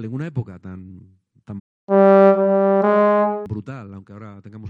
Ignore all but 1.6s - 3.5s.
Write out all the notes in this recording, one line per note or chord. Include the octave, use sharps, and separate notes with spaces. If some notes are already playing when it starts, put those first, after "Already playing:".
G3
G3
G#3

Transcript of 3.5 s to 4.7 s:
brutal, aunque ahora tengamos